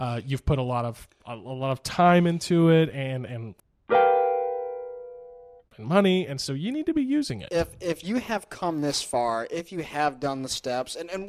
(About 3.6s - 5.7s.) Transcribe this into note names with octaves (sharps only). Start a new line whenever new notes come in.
G4 A#4 B4 D#5 F5 G5